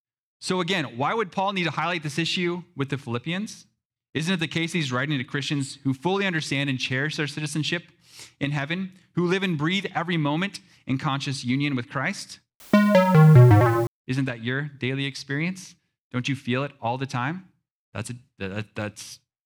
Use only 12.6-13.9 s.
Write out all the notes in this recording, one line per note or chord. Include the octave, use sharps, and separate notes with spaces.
G#3
F#3
D#3
B2
G#2
B2
A#2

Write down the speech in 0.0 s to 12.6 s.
So, again, why would Paul need to highlight this issue with the Philippians? Isn't it the case he's writing to Christians who fully understand and cherish their citizenship in heaven, who live and breathe every moment in conscious union with Christ?